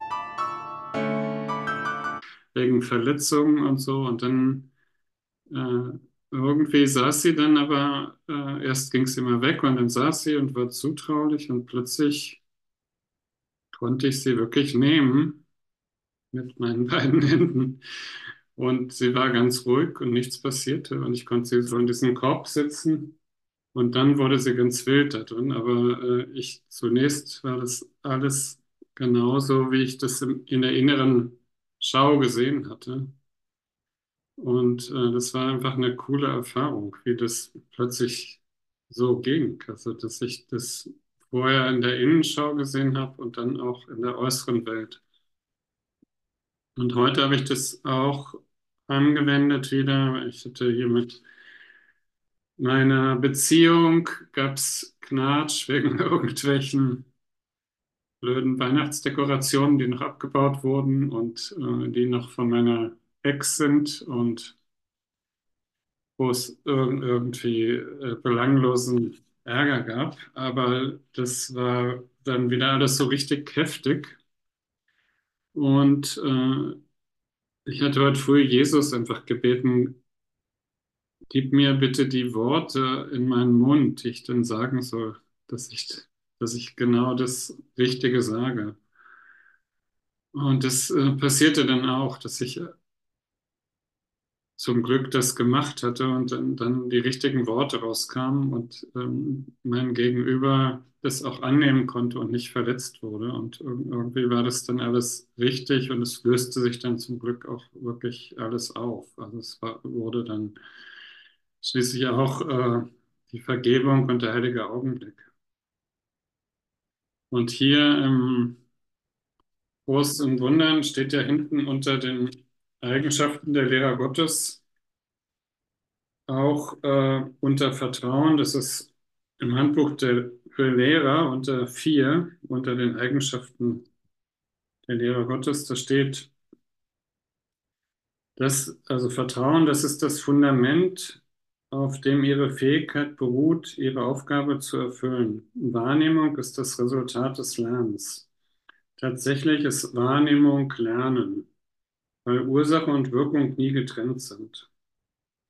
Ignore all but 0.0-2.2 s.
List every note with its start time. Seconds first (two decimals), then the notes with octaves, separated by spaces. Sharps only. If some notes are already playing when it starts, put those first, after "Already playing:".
Already playing: A5
0.11 B5 D6
0.38 C#6 E6
0.94 D3 A3 C#4
1.48 B5 D6
1.67 E6 G6
1.85 D6 F#6
2.04 D6 F#6